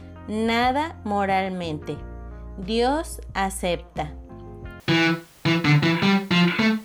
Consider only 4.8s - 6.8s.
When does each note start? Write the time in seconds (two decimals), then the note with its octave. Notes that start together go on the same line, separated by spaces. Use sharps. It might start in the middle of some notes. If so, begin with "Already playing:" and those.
4.89 E3
5.46 E3
5.65 D3
5.83 E3
6.03 G3
6.31 F3
6.59 A3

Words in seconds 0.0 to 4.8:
nada moralmente. Dios acepta.